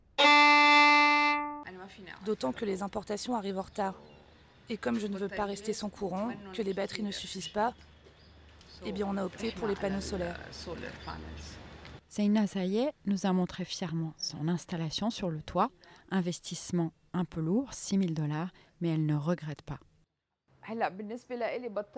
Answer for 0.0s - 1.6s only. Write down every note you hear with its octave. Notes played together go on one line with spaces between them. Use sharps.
D4